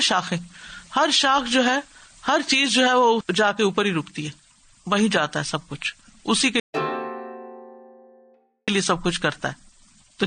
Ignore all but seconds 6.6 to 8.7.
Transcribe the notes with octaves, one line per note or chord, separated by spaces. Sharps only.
A#3 C4 F#4 G4 A4 D#5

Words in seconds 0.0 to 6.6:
شاخیں۔ ہر شاخ جو ہے، ہر چیز جو ہے وہ جا کے اوپر ہی رکتی ہے۔ وہی جاتا ہے سب کچھ۔ اسی کے